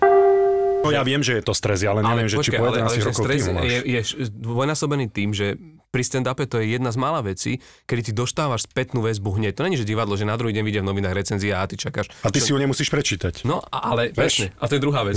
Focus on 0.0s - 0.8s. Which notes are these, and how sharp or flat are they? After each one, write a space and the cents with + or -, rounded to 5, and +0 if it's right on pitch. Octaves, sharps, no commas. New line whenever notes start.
G4 +0 F5 +0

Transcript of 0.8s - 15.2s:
No ja viem, že je to stres, ale neviem, že či po 11 že rokov stres máš. je, je dvojnásobený tým, že pri stand-upe to je jedna z mála vecí, kedy ty dostávaš spätnú väzbu hneď. To není, že divadlo, že na druhý deň vidia v novinách recenzia a ty čakáš. A ty si ju nemusíš prečítať. No, ale presne. A to je druhá vec.